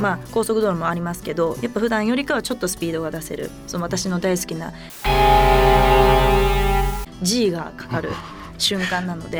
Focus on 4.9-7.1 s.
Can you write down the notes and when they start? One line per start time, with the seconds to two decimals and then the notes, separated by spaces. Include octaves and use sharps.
5.05 F#1 C3 G3 G#4 G#5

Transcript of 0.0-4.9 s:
まあ高速道路もありますけどやっぱ普段よりかはちょっとスピードが出せるその私の大好きな